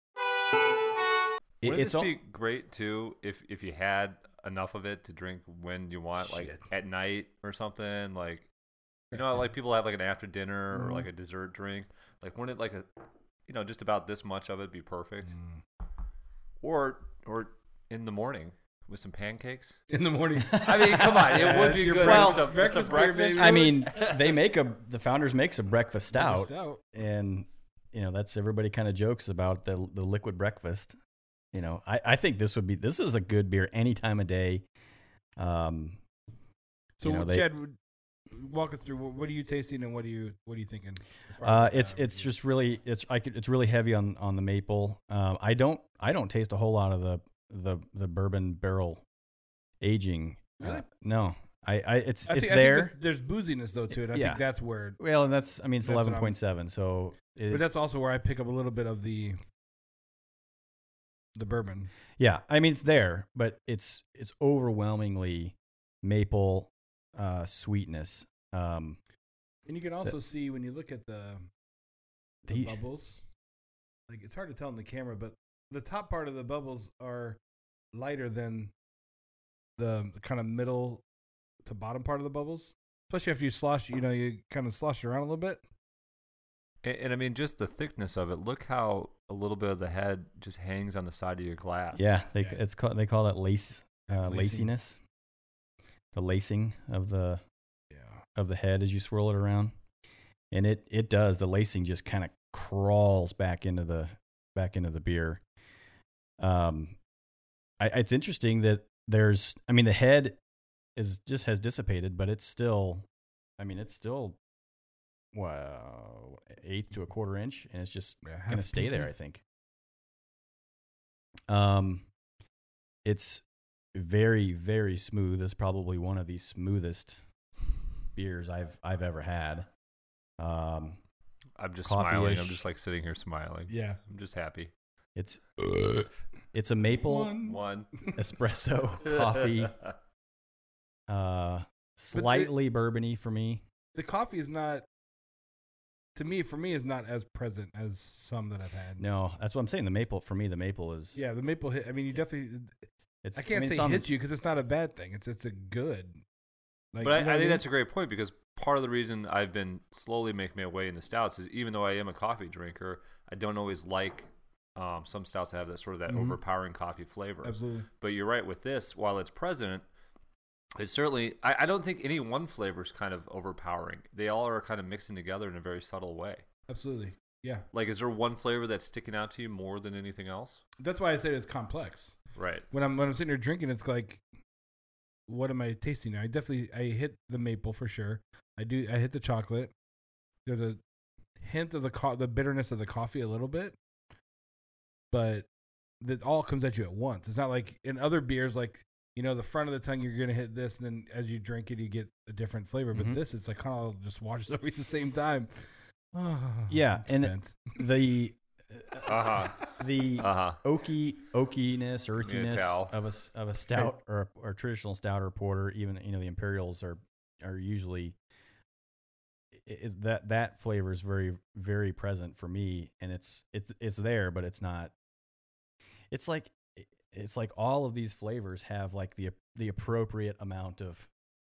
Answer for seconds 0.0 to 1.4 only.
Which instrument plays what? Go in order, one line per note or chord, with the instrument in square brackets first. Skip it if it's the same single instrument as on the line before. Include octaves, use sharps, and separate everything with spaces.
[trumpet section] G4 B4
[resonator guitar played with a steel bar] A4
[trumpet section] F#4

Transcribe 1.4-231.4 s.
it- Wouldn't it's this all, be great too if if you had enough of it to drink when you want, like at night or something? Like you know, like people have like an after dinner or Mhm. like a dessert drink. Like wouldn't it like a you know just about this much of it be perfect? Mm. Or or in the morning with some pancakes. in the morning. I mean, come on, it would be Your good. breakfast- with some, with breakfast some beer, breakfast. baby. I mean, they make a the founders makes a breakfast stout, Stout. and you know that's everybody kind of jokes about the the liquid breakfast. You know, I, I think this would be this is a good beer any time of day. Um, So, you know, they- Chad, would- walk us through. What, what are you tasting and what are you what are you thinking? Uh, it's it's just really it's I could, it's really heavy on on the maple. Um, I don't I don't taste a whole lot of the the the bourbon barrel aging. Really? Uh, no, I, I it's I it's think, I there. think there's, there's booziness though to it. I Yeah. think that's where, well, and that's I mean it's That's what I'm- eleven point seven. So it, but that's also where I pick up a little bit of the the bourbon. yeah, I mean it's there, but it's it's overwhelmingly maple uh, sweetness. Um, And you can also see when you look at the, the The- bubbles, like it's hard to tell in the camera, but the top part of the bubbles are lighter than the kind of middle to bottom part of the bubbles. Especially after you slosh, you know, you kind of slosh it around a little bit. And, and I mean, just the thickness of it. Look how a little bit of the head just hangs on the side of your glass. yeah, they Yeah. it's called they call that lace uh, laciness, the lacing of the Yeah. of the head as you swirl it around, and it it does. The lacing just kind of crawls back into the back into the beer. Um, I, it's interesting that there's. I mean, the head is just has dissipated, but it's still. I mean, it's still. Wow, eighth to a quarter inch, and it's just Yeah, gonna half stay there. I think. Um, it's very very smooth. It's probably one of the smoothest beers I've I've ever had. Um, I'm just Coffee-ish. smiling. I'm just like sitting here smiling. Yeah. I'm just happy. It's it's a maple One. One espresso coffee, uh, slightly bourbony for me. The coffee is not, to me, for me, is not as present as some that I've had. No, that's what I'm saying. The maple for me, the maple is Yeah, the maple hit. I mean, you definitely. It's I can't mean, say it's on- hits you because it's not a bad thing. It's it's a good. Like, but I, I think mean? that's a great point because part of the reason I've been slowly making my way into stouts is even though I am a coffee drinker, I don't always like um, some stouts have that sort of that Mhm. overpowering coffee flavor. absolutely. But you're right with this, while it's present, it's certainly I, I don't think any one flavor is kind of overpowering. They all are kind of mixing together in a very subtle way. Absolutely. Yeah. Like, is there one flavor that's sticking out to you more than anything else? That's why I said it's complex. Right. When I'm when I'm sitting here drinking, it's like, what am I tasting? now? I definitely I hit the maple for sure. I do. I hit the chocolate. There's a hint of the co- the bitterness of the coffee a little bit, but that all comes at you at once. It's not like in other beers, like you know, the front of the tongue you're gonna hit this, and then as you drink it, you get a different flavor. But Mhm. this, it's like kind of just washes over at the same time. Oh, Yeah, and spent. the Uh huh. the Uh huh. oaky oakiness, earthiness of a s- of a stout or or traditional stout or porter. Even you know the imperials are are usually that that flavor is very very present for me, and it's it's it's there, but it's not. It's like it's like all of these flavors have like the the appropriate amount of